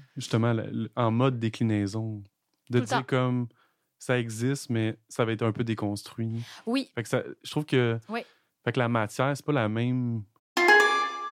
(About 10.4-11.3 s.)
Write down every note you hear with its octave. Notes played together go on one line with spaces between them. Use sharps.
F4
G#4
D5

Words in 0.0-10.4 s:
justement, en mode déclinaison. De Tout dire comme, ça existe, mais ça va être un peu déconstruit. Oui, Fait que ça, je trouve que, Oui. fait que la matière, c'est pas la même.